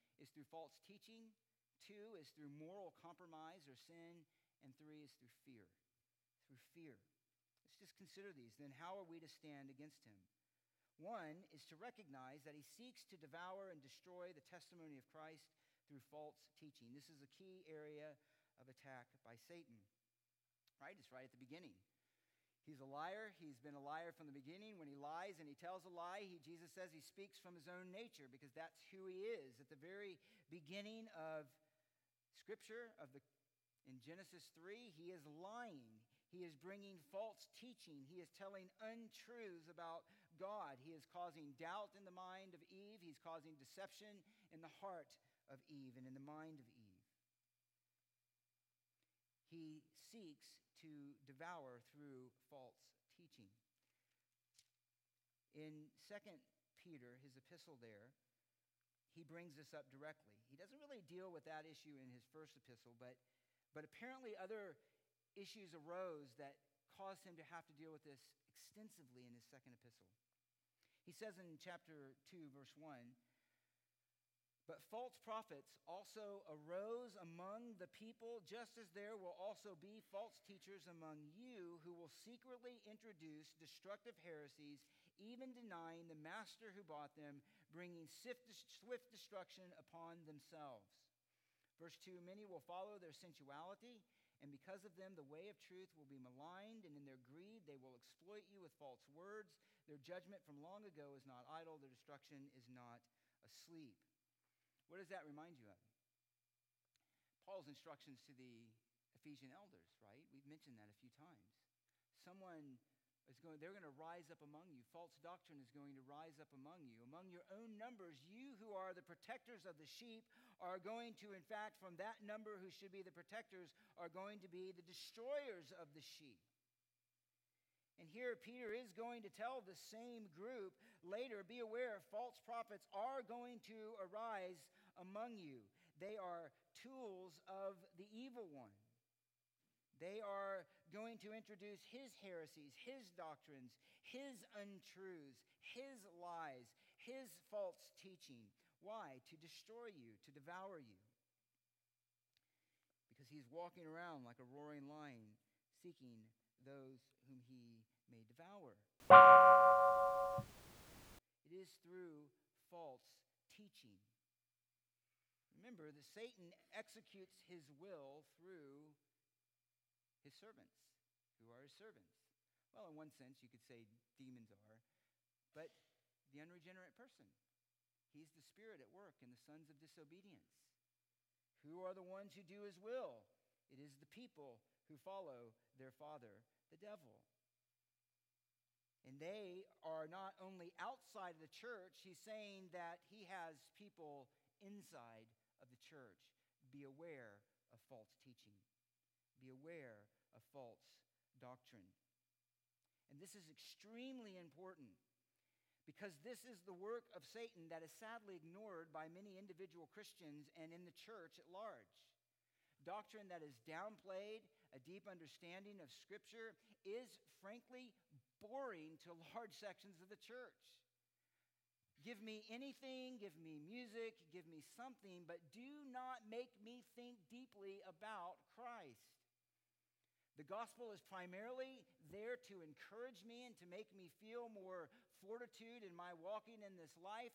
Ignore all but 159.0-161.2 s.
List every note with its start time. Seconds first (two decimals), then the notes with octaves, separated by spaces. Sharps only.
159.10 C#5 F#5 C6 D6 F6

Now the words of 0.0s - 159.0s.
is through false teaching, two is through moral compromise or sin, and three is through fear. Through fear. Let's just consider these. Then, how are we to stand against him? One is to recognize that he seeks to devour and destroy the testimony of Christ through false teaching. This is a key area of attack by Satan. Right? It's right at the beginning. He's a liar. He's been a liar from the beginning. When he lies and he tells a lie, he, Jesus says he speaks from his own nature because that's who he is. At the very beginning of Scripture, of the, in Genesis 3, he is lying. He is bringing false teaching. He is telling untruths about God. He is causing doubt in the mind of Eve. He's causing deception in the heart of Eve and in the mind of Eve. He seeks to devour through false teaching. In 2 Peter, his epistle there, he brings this up directly. He doesn't really deal with that issue in his first epistle, but, but apparently other issues arose that caused him to have to deal with this extensively in his second epistle. He says in chapter 2, verse 1 but false prophets also arose among the people, just as there will also be false teachers among you who will secretly introduce destructive heresies, even denying the master who bought them, bringing swift destruction upon themselves. Verse 2 Many will follow their sensuality, and because of them, the way of truth will be maligned, and in their greed, they will exploit you with false words. Their judgment from long ago is not idle, their destruction is not asleep. What does that remind you of? Paul's instructions to the Ephesian elders, right? We've mentioned that a few times. Someone is going, they're going to rise up among you. False doctrine is going to rise up among you. Among your own numbers, you who are the protectors of the sheep are going to, in fact, from that number who should be the protectors, are going to be the destroyers of the sheep. And here Peter is going to tell the same group later be aware, false prophets are going to arise among you. They are tools of the evil one. They are going to introduce his heresies, his doctrines, his untruths, his lies, his false teaching. Why? To destroy you, to devour you. Because he's walking around like a roaring lion, seeking those whom he may devour.